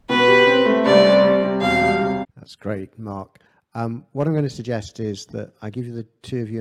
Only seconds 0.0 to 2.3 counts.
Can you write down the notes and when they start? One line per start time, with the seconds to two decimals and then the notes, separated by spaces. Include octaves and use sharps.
0.09 B2 B4
0.28 G4
0.47 C4
0.66 A3
0.85 C2 D5
1.05 C4
1.23 G3
1.42 C3
1.61 E1 F5
1.80 G3
1.99 C3